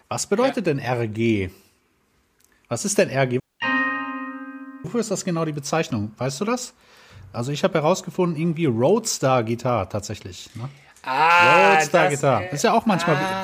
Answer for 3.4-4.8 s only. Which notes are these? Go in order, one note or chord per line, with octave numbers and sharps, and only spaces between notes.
C4 C#4 C5 D#5 A#5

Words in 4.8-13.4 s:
Wofür ist das genau die Bezeichnung? Weißt du das? Also ich habe herausgefunden, irgendwie Roadstar Gitarre tatsächlich. Ne? Ah, Roadstar das, äh, Das ist ja auch manchmal. ah.